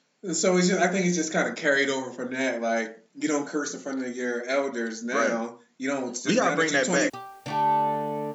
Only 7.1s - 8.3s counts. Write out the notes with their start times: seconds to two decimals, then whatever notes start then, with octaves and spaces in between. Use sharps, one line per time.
7.13 G4
7.46 D3 A3 G4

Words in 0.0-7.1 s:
And so it's just, I think it's just kind of carried over from that. Like you don't curse in front of your elders now. You don't. We gotta bring that back.